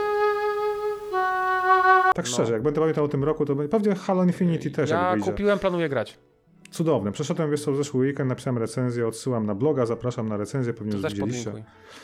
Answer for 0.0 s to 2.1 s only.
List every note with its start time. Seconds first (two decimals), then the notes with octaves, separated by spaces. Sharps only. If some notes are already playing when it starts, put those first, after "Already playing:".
Already playing: G#4
1.10 F#4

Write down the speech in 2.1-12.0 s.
Tak No. szczerze, jak będę pamiętał o tym roku, to pewnie Halo Infinity też Ja kupiłem, planuję grać. Cudowne. Przeszedłem, wiesz co, w zeszły weekend, napisałem recenzję, odsyłam na bloga, zapraszam na recenzję, pewnie To już widzieliście. podlinkuj.